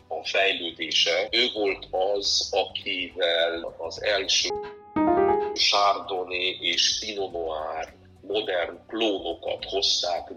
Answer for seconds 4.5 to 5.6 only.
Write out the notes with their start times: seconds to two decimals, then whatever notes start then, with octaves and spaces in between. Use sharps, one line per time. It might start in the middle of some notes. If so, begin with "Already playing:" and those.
Already playing: G#4
4.96 D#4
5.07 F4
5.17 G4
5.28 G#4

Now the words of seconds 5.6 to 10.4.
Chardonnay és Pinot Noir modern klónokat hozták